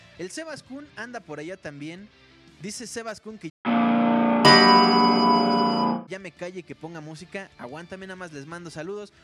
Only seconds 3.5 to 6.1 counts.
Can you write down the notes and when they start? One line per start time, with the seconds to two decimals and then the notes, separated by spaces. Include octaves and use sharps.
3.66 F2 A#2
4.45 F#3 G4 D#5 B5